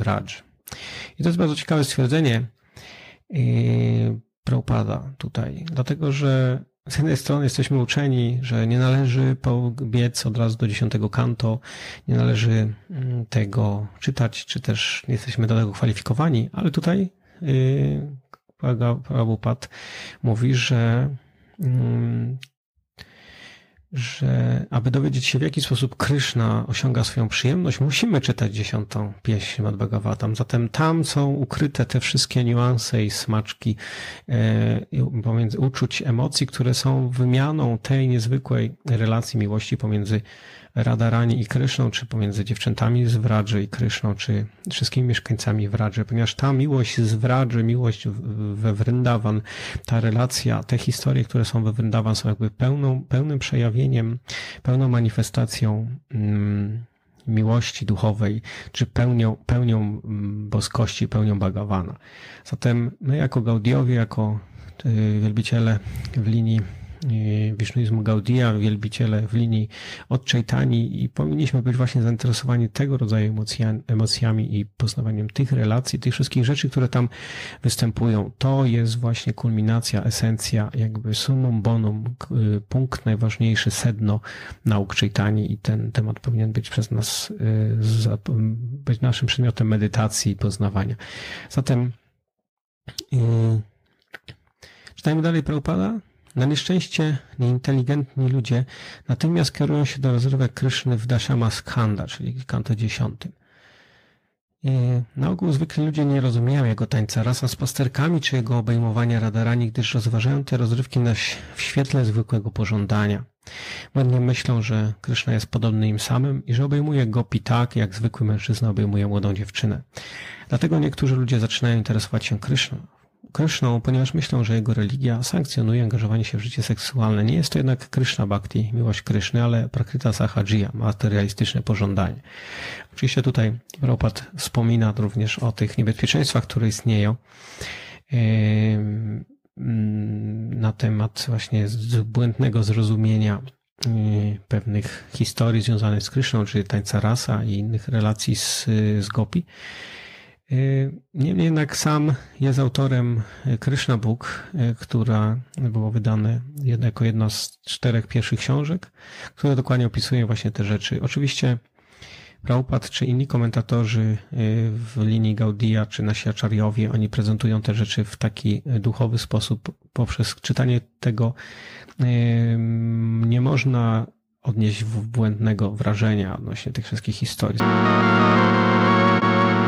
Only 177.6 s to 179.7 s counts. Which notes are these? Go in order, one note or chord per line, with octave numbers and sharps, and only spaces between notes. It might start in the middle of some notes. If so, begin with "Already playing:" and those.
Already playing: A2 F#3 A#3
D#5
F5
D#5
C5
C5
C5
C#5
A2 F#3 A#3 C#5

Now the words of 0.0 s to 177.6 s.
Raj. I to jest bardzo ciekawe stwierdzenie yy, Prabhupada tutaj, dlatego że z jednej strony jesteśmy uczeni, że nie należy pobiec od razu do dziesiątego kanto, nie należy mm, tego czytać, czy też nie jesteśmy do tego kwalifikowani, ale tutaj yy, Prabhupada mówi, że mm, że aby dowiedzieć się, w jaki sposób Kryszna osiąga swoją przyjemność, musimy czytać dziesiątą pieśń Mad Bhagavatam. Zatem tam są ukryte te wszystkie niuanse i smaczki e, pomiędzy uczuć, emocji, które są wymianą tej niezwykłej relacji miłości pomiędzy Radarani i Kryszną, czy pomiędzy dziewczętami z Wradży i Kryszną, czy wszystkimi mieszkańcami Wradży, ponieważ ta miłość z Wradży, miłość we Vrindavan, ta relacja, te historie, które są we Vrindavan są jakby pełną, pełnym przejawieniem, pełną manifestacją mm, miłości duchowej, czy pełnią, pełnią mm, boskości, pełnią Bhagawana. Zatem my jako Gaudiowie, jako y, wielbiciele w linii wisznuizmu Gaudia, wielbiciele w linii od Chaitani i powinniśmy być właśnie zainteresowani tego rodzaju emocjami i poznawaniem tych relacji, tych wszystkich rzeczy, które tam występują. To jest właśnie kulminacja, esencja, jakby summum bonum, punkt najważniejszy, sedno nauk Chaitani i ten temat powinien być przez nas, y, być naszym przedmiotem medytacji i poznawania. Zatem yy, czytajmy dalej Prabhupada. Na nieszczęście nieinteligentni ludzie natychmiast kierują się do rozrywek Kryszny w Dashama Skanda, czyli kanto dziesiątym. Na ogół zwykli ludzie nie rozumieją jego tańca rasa z pasterkami czy jego obejmowania radarami, gdyż rozważają te rozrywki na, w świetle zwykłego pożądania. Błędnie myślą, że Kryszna jest podobny im samym i że obejmuje gopi tak, jak zwykły mężczyzna obejmuje młodą dziewczynę. Dlatego niektórzy ludzie zaczynają interesować się Kryszną. Kryszną, ponieważ myślą, że jego religia sankcjonuje angażowanie się w życie seksualne. Nie jest to jednak Kryszna Bhakti, miłość Kryszny, ale Prakrita Sahajiya, materialistyczne pożądanie. Oczywiście tutaj Prabhupada wspomina również o tych niebezpieczeństwach, które istnieją na temat właśnie błędnego zrozumienia pewnych historii związanych z Kryszną, czyli tańca rasa i innych relacji z, z Gopi. Y, niemniej jednak sam jest autorem Krishna Book, y, która było wydane jako jedna z czterech pierwszych książek, które dokładnie opisuje właśnie te rzeczy. Oczywiście Prabhupada czy inni komentatorzy y, w linii Gaudia czy nasi aczariowie, oni prezentują te rzeczy w taki duchowy sposób. Poprzez czytanie tego nie można odnieść błędnego wrażenia odnośnie tych wszystkich historii.